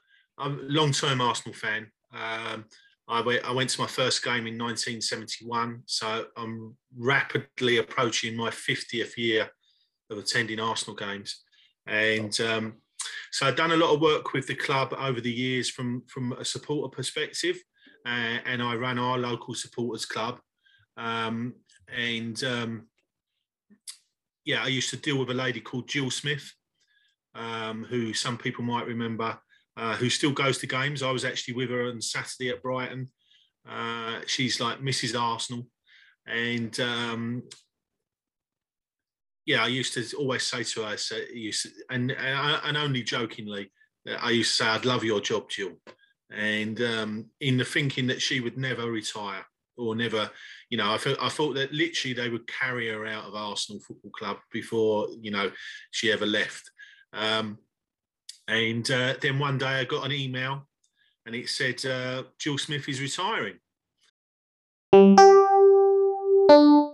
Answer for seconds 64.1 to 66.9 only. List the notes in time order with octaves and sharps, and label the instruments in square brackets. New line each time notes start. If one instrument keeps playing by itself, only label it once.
[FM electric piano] G3
G4
D4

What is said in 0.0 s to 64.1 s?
I'm a long-term Arsenal fan. Um, I went, I went to my first game in 1971, so I'm rapidly approaching my 50th year of attending Arsenal games, and um, so I've done a lot of work with the club over the years from from a supporter perspective, uh, and I ran our local supporters club. Um, and um, yeah, I used to deal with a lady called Jill Smith, um, who some people might remember, uh, who still goes to games. I was actually with her on Saturday at Brighton. Uh, she's like Mrs. Arsenal, and um, yeah, I used to always say to her, so, and and only jokingly, I used to say, I'd love your job, Jill. And um, in the thinking that she would never retire or never, you know, I, felt, I thought that literally they would carry her out of Arsenal Football Club before, you know, she ever left. Um, and uh, then one day I got an email and it said, uh, Jill Smith is retiring.